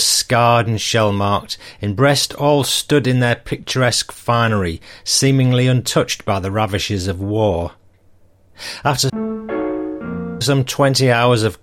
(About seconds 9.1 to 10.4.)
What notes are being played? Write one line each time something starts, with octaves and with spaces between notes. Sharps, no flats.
A3 A4
D#4 F#4 A4 C#5 F5
F2 A#3